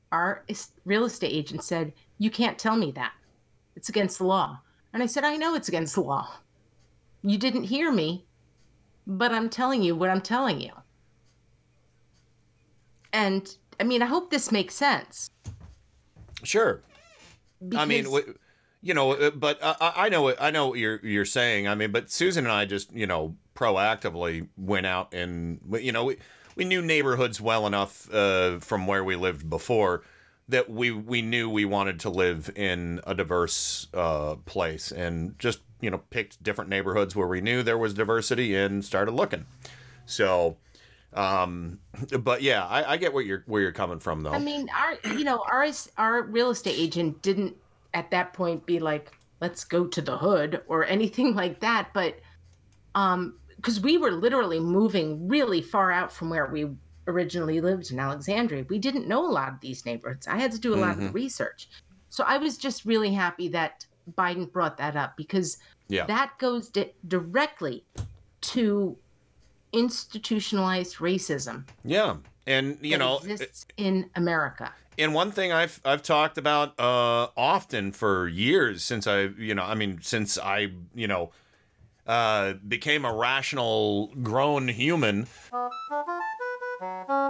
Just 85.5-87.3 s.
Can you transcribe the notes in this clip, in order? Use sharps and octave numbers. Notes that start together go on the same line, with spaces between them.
B3
E6
D4
F4
A5
B4
B4
F#3
C#4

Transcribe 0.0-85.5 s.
our real estate agent said you can't tell me that. It's against the law. And I said, I know it's against the law. You didn't hear me, but I'm telling you what I'm telling you. And I mean, I hope this makes sense. Sure. I mean, Because- w- you know, uh, but I, I know what I know what you're you're saying. I mean, but Susan and I just you know proactively went out and you know we we knew neighborhoods well enough uh, from where we lived before that we we knew we wanted to live in a diverse uh, place and just you know picked different neighborhoods where we knew there was diversity and started looking. So. Um, but yeah, I, I get where you're where you're coming from though. I mean, our you know our our real estate agent didn't at that point be like, let's go to the hood or anything like that. But um, because we were literally moving really far out from where we originally lived in Alexandria, we didn't know a lot of these neighborhoods. I had to do a lot of the Mhm. research, so I was just really happy that Biden brought that up because Yeah. that goes di- directly to institutionalized racism yeah, and you know, exists in America. And one thing I've I've talked about uh, often for years since I you know I mean since I you know uh, became a rational grown human.